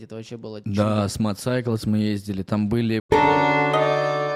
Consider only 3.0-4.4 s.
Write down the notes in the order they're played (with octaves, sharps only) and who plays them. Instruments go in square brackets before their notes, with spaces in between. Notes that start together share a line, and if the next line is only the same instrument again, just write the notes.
[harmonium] D3 F#4 [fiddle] C#4 D4 [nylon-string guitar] A4 [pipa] A#4 A#5
[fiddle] D#4 D5 [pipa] D#5